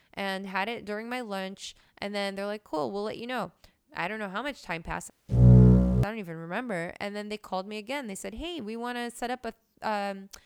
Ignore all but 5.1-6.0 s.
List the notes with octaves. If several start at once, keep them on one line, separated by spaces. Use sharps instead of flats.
B1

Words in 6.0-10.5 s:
I don't even remember. And then they called me again. They said, "Hey, we want to set up a um,